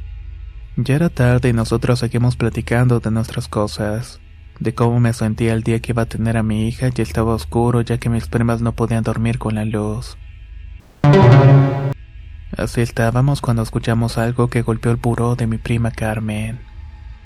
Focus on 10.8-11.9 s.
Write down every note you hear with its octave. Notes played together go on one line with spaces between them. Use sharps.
D3
G3
B2
C#3